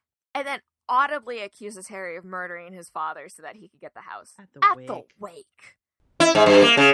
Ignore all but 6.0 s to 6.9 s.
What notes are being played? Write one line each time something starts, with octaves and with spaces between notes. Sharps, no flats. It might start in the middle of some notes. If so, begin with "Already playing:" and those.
E4
G#2
G2
A#3
C#3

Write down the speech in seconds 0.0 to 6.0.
and then audibly accuses Harry of murdering his father so that he could get the house At the at wake. the wake.